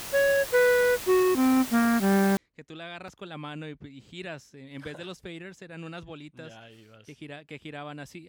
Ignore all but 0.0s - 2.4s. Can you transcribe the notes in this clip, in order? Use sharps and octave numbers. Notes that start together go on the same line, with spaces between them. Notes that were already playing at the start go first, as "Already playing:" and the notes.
C#5
B4
F#4
C4
A#3
G3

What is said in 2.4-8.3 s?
que tú la agarras con la mano y, giras. En vez de los faders, eran unas bolitas que, gira, que giraban así.